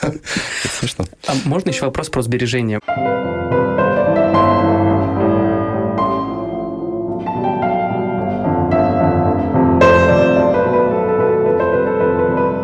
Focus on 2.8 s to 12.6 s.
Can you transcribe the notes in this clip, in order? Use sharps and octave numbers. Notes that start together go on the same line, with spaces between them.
F5
C3 G3
B4
F2
C3 G3 B4
G1 C5
D5
G2 E3
E5
G1 C6
G2 E3
A1
A2 G3
A1
A2 G3
A1 C6
A2 F3
A1
A2 F3
B1
A5
B2 G3
G5
B1 F5
B2 G3
G1
F2 D3
G1 E5
F2 D3
F1
F2 C3
F1 C5
F2 C3 D5
B1 D5
B4
B2 A3
B4
B1 A4
A4
B2 A3 B4
A4
F2 B4
C5
C3 G3 B4
A4
F2 B4
B4
C3 G3
B4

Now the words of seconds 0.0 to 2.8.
Это смешно. А можно еще вопрос про сбережения?